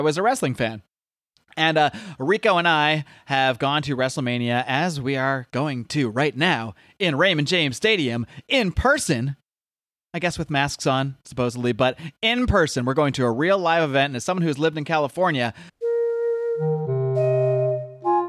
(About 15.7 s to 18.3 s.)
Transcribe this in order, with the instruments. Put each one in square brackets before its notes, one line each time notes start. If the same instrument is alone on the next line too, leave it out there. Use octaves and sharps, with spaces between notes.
[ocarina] A#4
[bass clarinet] D#3
C3
[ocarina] D#5
[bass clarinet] F4 [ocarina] G#5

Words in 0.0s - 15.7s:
was a wrestling fan. And uh, Rico and I have gone to WrestleMania as we are going to right now in Raymond James Stadium in person I guess with masks on, supposedly, but in person. We're going to a real live event. And as someone who's lived in California